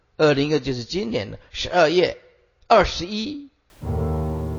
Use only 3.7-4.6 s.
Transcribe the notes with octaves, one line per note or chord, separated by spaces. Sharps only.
D#2 A2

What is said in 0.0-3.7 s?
二零二就是今年的十二月二十一